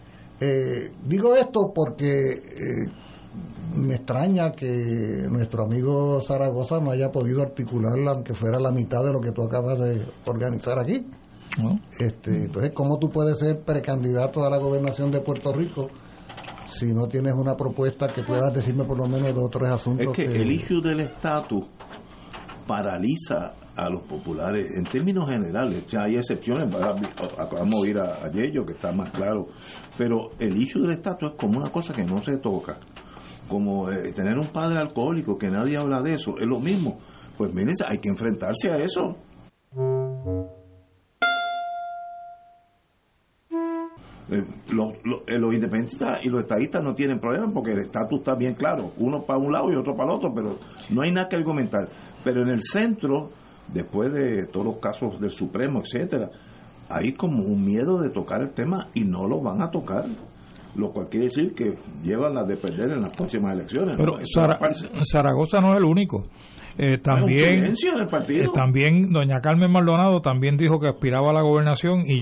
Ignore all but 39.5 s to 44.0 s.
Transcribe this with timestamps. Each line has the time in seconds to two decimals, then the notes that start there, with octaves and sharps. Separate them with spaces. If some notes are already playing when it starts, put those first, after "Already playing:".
39.75 C3
40.23 F#2
41.22 F5
43.51 E4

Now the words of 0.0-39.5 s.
Eh, digo esto porque me extraña que nuestro amigo Zaragoza no haya podido articularla, aunque fuera la mitad de lo que tú acabas de organizar aquí. Este, entonces, ¿cómo tú puedes ser precandidato a la gobernación de Puerto Rico si no tienes una propuesta que puedas decirme por lo menos de otros asuntos? Es que, el issue del estatus paraliza a los populares en términos generales. Ya hay excepciones, acabamos de ir a, a Yello, que está más claro, pero el issue del estatus es como una cosa que no se toca como eh, tener un padre alcohólico, que nadie habla de eso, es lo mismo. Pues miren, hay que enfrentarse a eso.